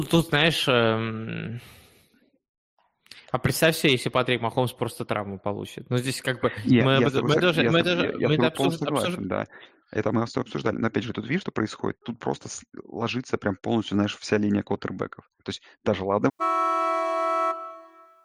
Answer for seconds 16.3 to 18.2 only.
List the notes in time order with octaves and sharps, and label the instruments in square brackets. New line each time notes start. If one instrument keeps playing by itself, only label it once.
[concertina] E4 F#4 E5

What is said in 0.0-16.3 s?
тут, знаешь, эм, а представь себе, если Патрик Махомс просто травму получит. Ну, здесь как бы... Мы, я, мы, тоже, я, мы. Я, мы я обсуж... согласен, да. Это мы все обсуждали. Но опять же, тут видишь, что происходит? Тут просто ложится прям полностью, знаешь, вся линия квотербеков. То есть даже ладно